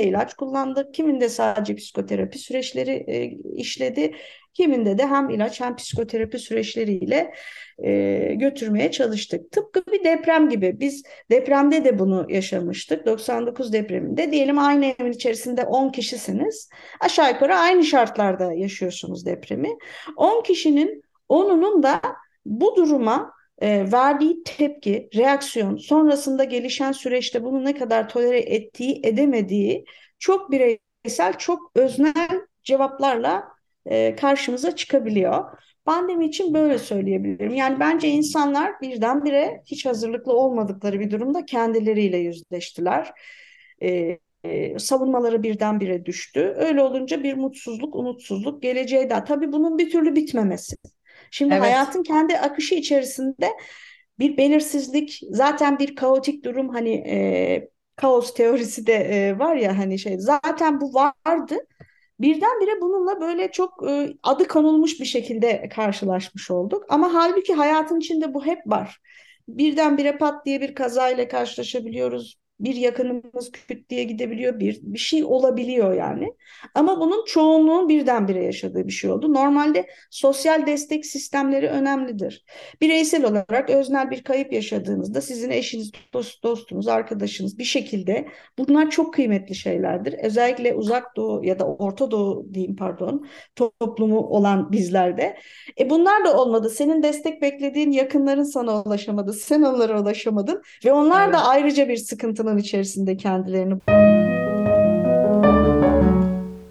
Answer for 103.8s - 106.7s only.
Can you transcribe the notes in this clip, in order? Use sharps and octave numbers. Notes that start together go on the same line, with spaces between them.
G#2 D#5
F3
B3
G#3
G#2 D#5
F3
B3 D#5
G#3
D2 D5
D3
D2 C#5
F#3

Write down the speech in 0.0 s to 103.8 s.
ilaç kullandı, kiminde sadece psikoterapi süreçleri e, işledi, kiminde de hem ilaç hem psikoterapi süreçleriyle e, götürmeye çalıştık. Tıpkı bir deprem gibi. Biz depremde de bunu yaşamıştık. 99 depreminde diyelim aynı evin içerisinde 10 kişisiniz. Aşağı yukarı aynı şartlarda yaşıyorsunuz depremi. 10 kişinin 10'unun da bu duruma e, verdiği tepki, reaksiyon, sonrasında gelişen süreçte bunu ne kadar tolere ettiği, edemediği çok bireysel, çok öznel cevaplarla e, karşımıza çıkabiliyor. Pandemi için böyle söyleyebilirim. Yani bence insanlar birdenbire hiç hazırlıklı olmadıkları bir durumda kendileriyle yüzleştiler. E, e, savunmaları birdenbire düştü. Öyle olunca bir mutsuzluk, umutsuzluk geleceğe de. Tabii bunun bir türlü bitmemesi. Şimdi evet. hayatın kendi akışı içerisinde bir belirsizlik, zaten bir kaotik durum hani e, kaos teorisi de e, var ya hani şey zaten bu vardı. Birdenbire bununla böyle çok e, adı konulmuş bir şekilde karşılaşmış olduk. Ama halbuki hayatın içinde bu hep var. Birdenbire pat diye bir kazayla karşılaşabiliyoruz bir yakınımız küt diye gidebiliyor, bir, bir şey olabiliyor yani. Ama bunun çoğunluğun birdenbire yaşadığı bir şey oldu. Normalde sosyal destek sistemleri önemlidir. Bireysel olarak öznel bir kayıp yaşadığınızda sizin eşiniz, dost, dostunuz, arkadaşınız bir şekilde bunlar çok kıymetli şeylerdir. Özellikle uzak doğu ya da orta doğu diyeyim pardon toplumu olan bizlerde. E bunlar da olmadı. Senin destek beklediğin yakınların sana ulaşamadı. Sen onlara ulaşamadın ve onlar evet. da ayrıca bir sıkıntı sıkıntının içerisinde kendilerini